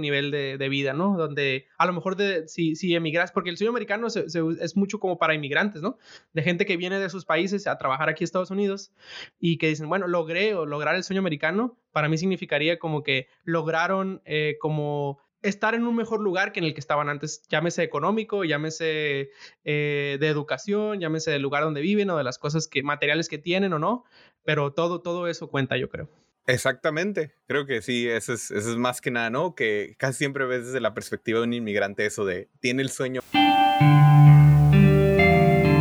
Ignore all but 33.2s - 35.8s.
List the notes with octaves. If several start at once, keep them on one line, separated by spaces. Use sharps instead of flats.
D4 G5
D3
D2
G3
E2 F5
D3